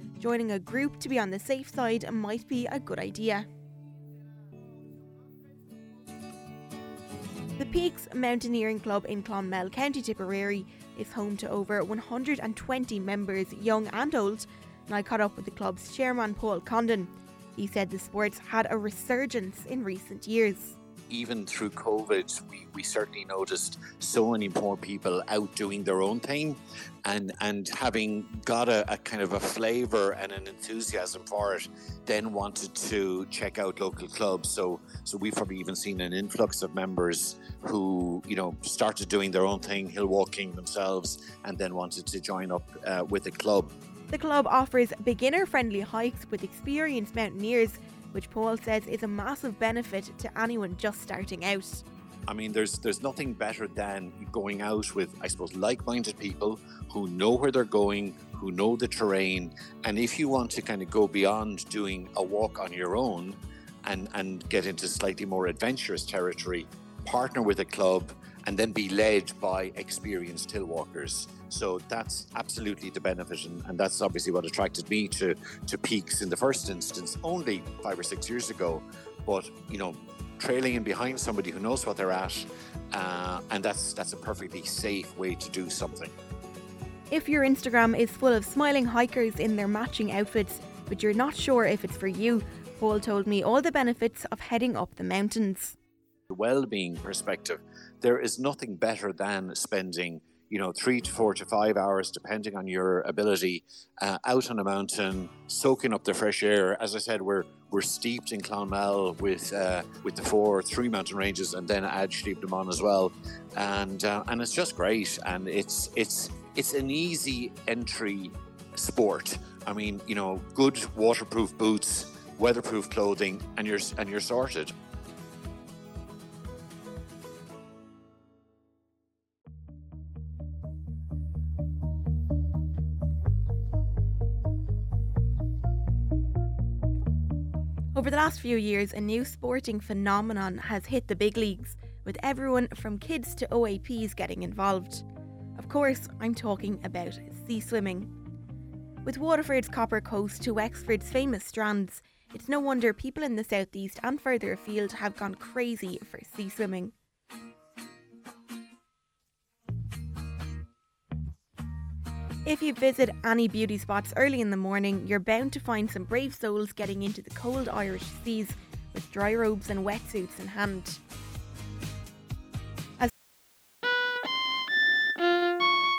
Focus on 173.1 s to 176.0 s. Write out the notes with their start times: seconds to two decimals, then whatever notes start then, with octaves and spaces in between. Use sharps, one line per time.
173.83 B4
174.25 C6
174.70 A6
175.18 F4
175.60 C#6